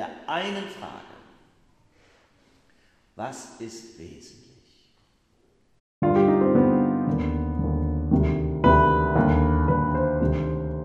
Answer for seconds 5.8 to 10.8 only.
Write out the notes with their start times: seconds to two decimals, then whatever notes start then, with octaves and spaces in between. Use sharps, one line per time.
6.02 G2 D3 F4
6.16 G4
6.28 D#4
6.41 C4
6.54 G2 D3 B3
7.07 D#2 D3
7.59 D#2 D3
8.11 D2 C3 D#3
8.64 D2 C3 D#3 B4
9.16 D#2 D3
9.68 D#2 D3 B4
9.95 C5
10.21 D2 C3 D#3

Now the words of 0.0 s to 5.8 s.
der einen Frage. Was ist wesentlich?